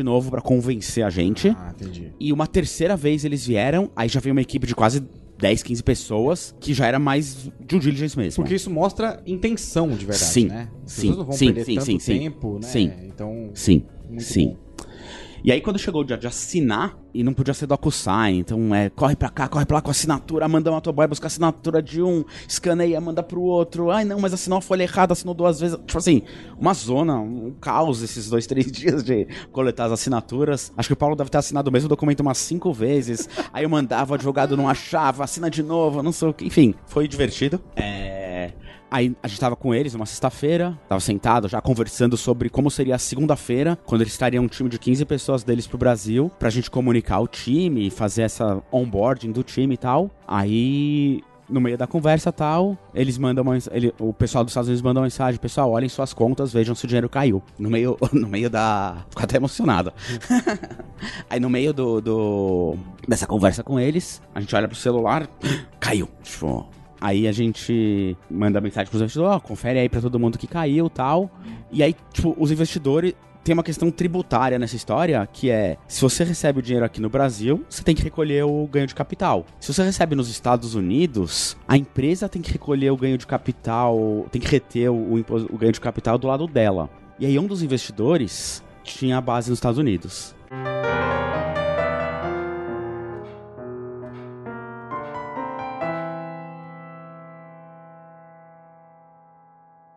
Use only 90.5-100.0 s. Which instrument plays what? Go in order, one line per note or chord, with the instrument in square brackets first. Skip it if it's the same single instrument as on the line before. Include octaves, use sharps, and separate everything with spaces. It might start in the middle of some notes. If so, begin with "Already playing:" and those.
Already playing: [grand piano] C3
D5
A#4
E2 B4
C5
C#5
D#3 D#5
D5
B3 E5
E5
F3 F5
A#2
G#3
B2
B2
A#3
D3 C6
B5
C4 A#5
G5
E3 E5